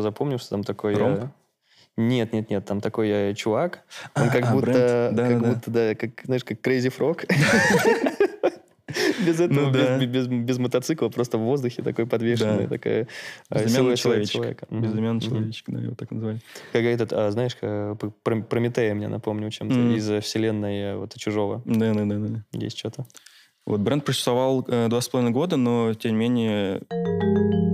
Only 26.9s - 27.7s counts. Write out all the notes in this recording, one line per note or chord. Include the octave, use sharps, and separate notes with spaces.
F3 A#4
G2 G#4
G#3 G4
G2 G#4
F3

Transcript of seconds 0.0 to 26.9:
запомнил, что там такой... Ромб? Нет, нет, нет, там такой э, чувак, он а, как а, будто, да, как да, будто, да. да, как, знаешь, как Crazy Frog. Без этого, ну, да. без, без, без мотоцикла, просто в воздухе такой подвешенный, да. такая э, Безымянный человечек. человека. Безымянный угу. человечек, да, его так называли. Как этот, а, знаешь, про Прометея мне напомнил чем-то mm. из э, вселенной вот Чужого. Да, да, да, да. Есть что-то. Вот бренд просуществовал два с половиной года, но тем не менее,